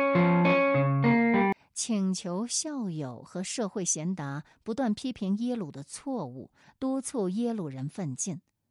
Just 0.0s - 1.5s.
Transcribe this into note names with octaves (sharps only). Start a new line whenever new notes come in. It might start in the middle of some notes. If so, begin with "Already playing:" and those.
Already playing: C#4
F3
C#4
C#3
A#3
G3